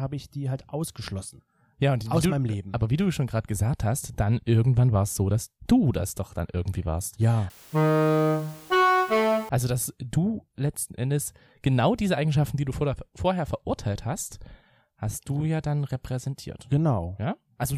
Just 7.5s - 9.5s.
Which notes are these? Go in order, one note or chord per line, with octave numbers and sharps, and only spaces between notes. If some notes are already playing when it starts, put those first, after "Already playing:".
D#3
F#4
A3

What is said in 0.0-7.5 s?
habe ich die halt ausgeschlossen Ja, und aus du, meinem Leben. Aber wie du schon gerade gesagt hast, dann irgendwann war es so, dass du das doch dann irgendwie warst. ja,